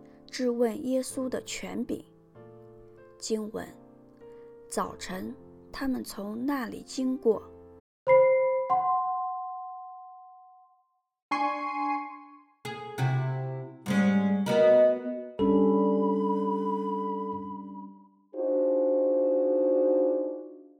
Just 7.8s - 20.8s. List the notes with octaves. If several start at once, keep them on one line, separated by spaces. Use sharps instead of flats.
C5 B5 C7
F#5 C6
D4 G#5 C6 C#6 C7 D#7
G#4
C3 E4 F#4
G#2 G3 G#3 C#4
B3 F#4 A#4 D#5
G3 C#4 D4 A4 B5
D4 D#4 F4 F#4 G#4 C5